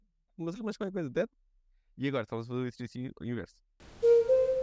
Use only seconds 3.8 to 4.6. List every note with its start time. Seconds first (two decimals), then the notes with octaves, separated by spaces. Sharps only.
4.03 A#4
4.28 C5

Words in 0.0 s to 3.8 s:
mas, mas qualquer coisa, dead? E agora estamos a fazer o exercício inverso.